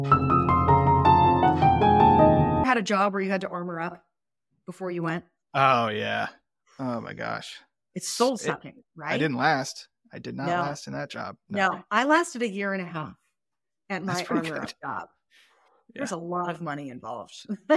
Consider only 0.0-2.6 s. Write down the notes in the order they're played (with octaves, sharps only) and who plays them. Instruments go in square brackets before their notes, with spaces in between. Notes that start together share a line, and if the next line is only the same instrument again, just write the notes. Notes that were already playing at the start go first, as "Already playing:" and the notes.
Already playing: [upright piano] C#3
F1 E6
F3 D#6
F2 C6
C#3 A#5
F1 A#5
F3 A5
F2
D#3 F#5
E1 G5
G#3 G#5
D#2 A5
D#3 D#5
E1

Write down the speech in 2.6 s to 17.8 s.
had a job where you had to armor up before you went? Oh yeah. Oh my gosh. It's soul sucking, right? I didn't last. I did not no. last in that job. No. no. I lasted a year and a half at my armor up job. Yeah. There's a lot of money involved.